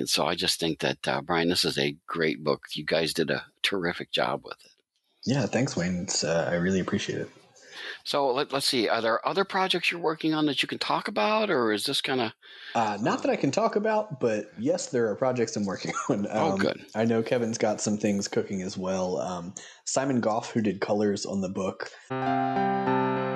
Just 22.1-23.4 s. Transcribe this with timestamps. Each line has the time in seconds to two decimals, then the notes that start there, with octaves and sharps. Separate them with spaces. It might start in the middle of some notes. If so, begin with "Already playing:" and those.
Already playing: C3
22.22 G5
22.26 C4 F5
22.56 G3 G5
22.87 C3 A5
23.16 C4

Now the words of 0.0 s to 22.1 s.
And so I just think that uh, Brian, this is a great book. You guys did a terrific job with it. Yeah, thanks, Wayne. Uh, I really appreciate it. So let, us see. Are there other projects you're working on that you can talk about, or is this kind of? Uh, not that I can talk about, but yes, there are projects I'm working on. Oh, um, oh, good. I know Kevin's got some things cooking as well. Um, Simon Goff, who did colors on the book,